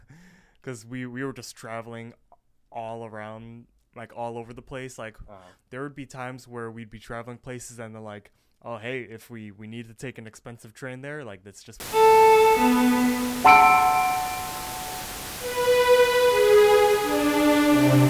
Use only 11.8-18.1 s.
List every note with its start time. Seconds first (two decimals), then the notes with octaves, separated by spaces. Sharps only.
11.94 A4
12.59 B3
13.44 F#5 A5 C6 E6 C#7 D7
15.39 B4
16.28 G#4
17.01 D4
17.69 C3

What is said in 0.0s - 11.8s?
because we we were just traveling all around like all over the place like Oh. there would be times where we'd be traveling places and they're like oh hey if we we need to take an expensive train there like that's just